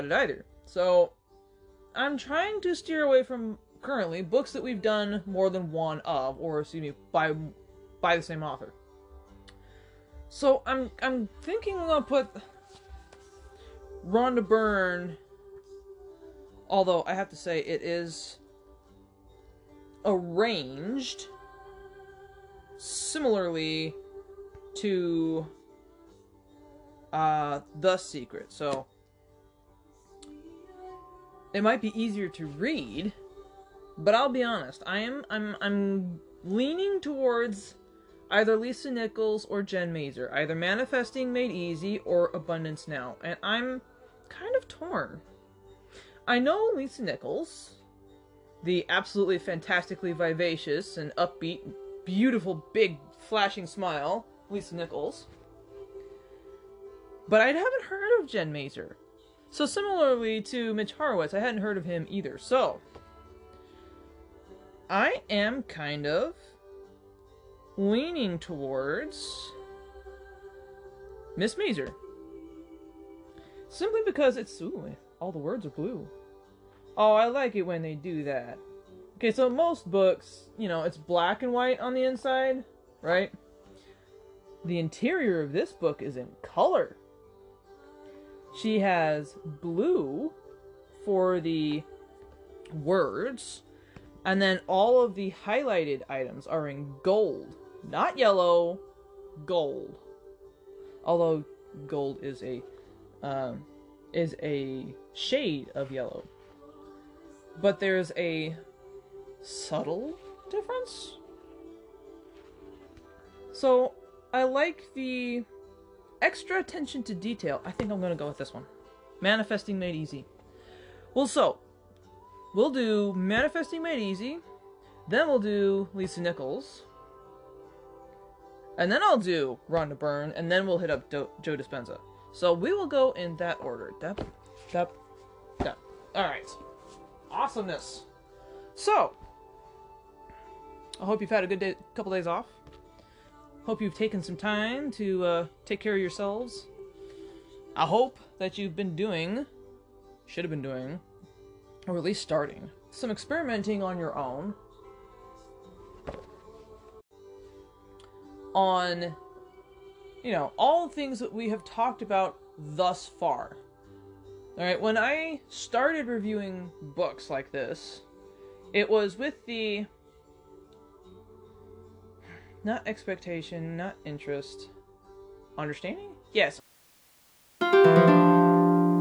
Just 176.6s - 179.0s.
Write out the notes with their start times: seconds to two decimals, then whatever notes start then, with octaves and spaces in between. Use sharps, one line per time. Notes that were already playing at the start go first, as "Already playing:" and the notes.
177.61 F4
177.73 G4
177.84 E3
177.96 F3
178.07 D4